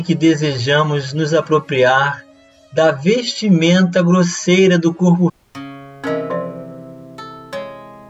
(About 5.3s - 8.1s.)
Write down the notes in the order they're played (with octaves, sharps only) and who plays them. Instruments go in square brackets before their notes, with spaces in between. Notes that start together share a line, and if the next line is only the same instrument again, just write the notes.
[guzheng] C#3
[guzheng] C3 E3 [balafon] C#4 A#4 D#5
[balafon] F3 G#4 D5
[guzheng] A4
[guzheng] G#3 [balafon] C#5